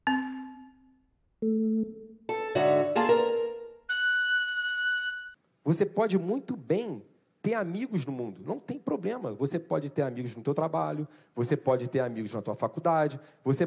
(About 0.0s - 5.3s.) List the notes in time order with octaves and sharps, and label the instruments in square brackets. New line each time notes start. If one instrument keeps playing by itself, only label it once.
[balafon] C4
[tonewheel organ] A3
[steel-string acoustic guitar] A4
G#2 D3 F#4 C#5 E5
A#3 F4 G#4 A4 A5
A#4
[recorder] F#6